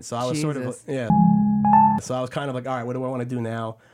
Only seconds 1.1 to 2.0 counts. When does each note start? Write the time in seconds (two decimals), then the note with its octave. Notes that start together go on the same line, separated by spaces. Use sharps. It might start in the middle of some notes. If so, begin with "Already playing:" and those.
Already playing: C#3 F3 G#3 G#5
1.65 G#5
1.73 A5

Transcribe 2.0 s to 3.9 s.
So I was kind of like, all right, what do I want to do now?